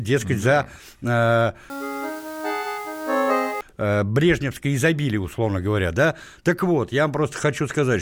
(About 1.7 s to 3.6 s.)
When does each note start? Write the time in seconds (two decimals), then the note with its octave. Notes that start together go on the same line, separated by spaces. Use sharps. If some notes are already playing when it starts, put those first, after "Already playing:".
Already playing: C#4
1.81 G#4
2.02 D#4
2.23 D#4
2.44 G#4 F#5 A5
2.65 G#4
2.86 D#4
3.07 C4 A4 C#5
3.29 G#4 C5 D#5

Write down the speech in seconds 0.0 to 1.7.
дескать, за э, э,